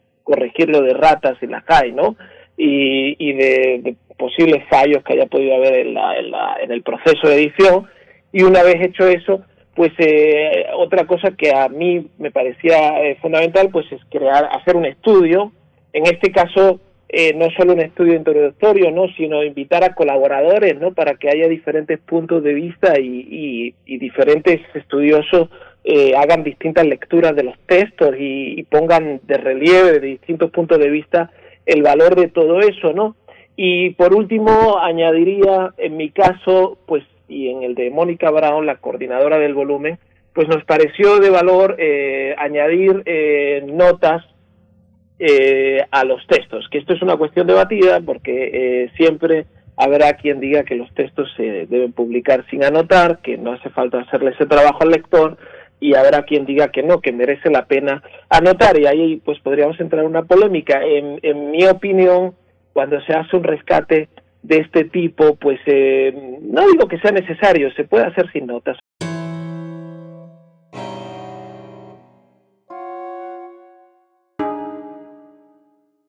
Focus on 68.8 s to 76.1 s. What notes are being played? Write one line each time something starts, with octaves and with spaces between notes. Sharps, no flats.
E3 E4 C5 C#5
E2 G2 B2 C#4 D#4 G5
F4 C#5 F#5
D4 D#4 G#4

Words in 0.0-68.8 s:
corregirlo de ratas y las hay, ¿no? Y, de, posibles fallos que haya podido haber en, la, en, la, en el proceso de edición. Y una vez hecho eso, pues eh, otra cosa que a mí me parecía eh, fundamental, pues es crear, hacer un estudio, en este caso eh, no solo un estudio introductorio, ¿no? sino invitar a colaboradores ¿no? para que haya diferentes puntos de vista y, y, y diferentes estudiosos eh, hagan distintas lecturas de los textos y, y, pongan de relieve de distintos puntos de vista el valor de todo eso, ¿no? Y por último añadiría, en mi caso, pues y en el de Mónica Brown, la coordinadora del volumen, pues nos pareció de valor eh, añadir eh, notas eh, a los textos, que esto es una cuestión debatida porque eh, siempre habrá quien diga que los textos se deben publicar sin anotar, que no hace falta hacerle ese trabajo al lector, y habrá quien diga que no, que merece la pena anotar, y ahí pues podríamos entrar en una polémica. En, en mi opinión, cuando se hace un rescate de este tipo, pues eh, no digo que sea necesario, se puede hacer sin notas